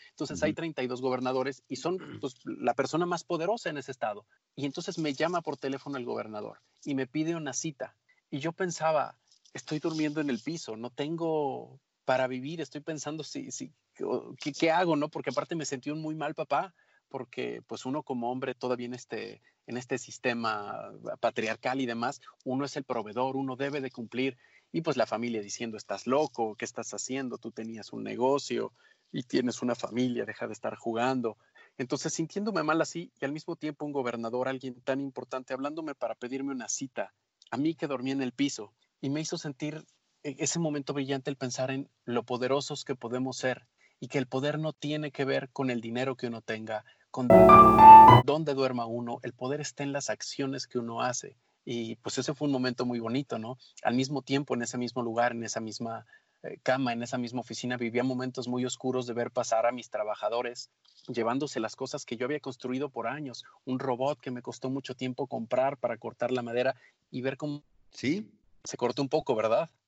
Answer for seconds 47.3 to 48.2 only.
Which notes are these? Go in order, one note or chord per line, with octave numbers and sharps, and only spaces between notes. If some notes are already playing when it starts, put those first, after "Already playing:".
Already playing: B1 A2 F#3 E5
D6
A5
B2 B5